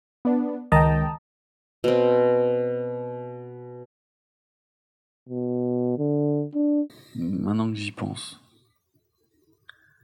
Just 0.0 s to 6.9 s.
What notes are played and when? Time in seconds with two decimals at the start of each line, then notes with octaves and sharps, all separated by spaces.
0.25 B3 D4
0.72 C#2 D#3 D#5 G5 A5 A#5
1.84 B2 C4
5.29 B2
5.99 D3
6.55 D4